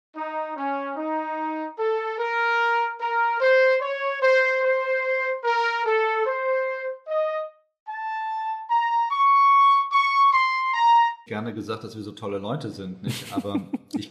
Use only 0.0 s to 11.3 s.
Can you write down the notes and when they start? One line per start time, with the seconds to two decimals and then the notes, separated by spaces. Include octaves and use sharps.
0.16 D#4
0.56 C#4
0.96 D#4
1.78 A4
2.18 A#4
3.00 A#4
3.40 C5
3.81 C#5
4.22 C5
4.63 C5
5.44 A#4
5.85 A4
6.25 C5
7.07 D#5
7.88 A5
8.70 A#5
9.11 C#6
9.92 C#6
10.33 C6
10.74 A#5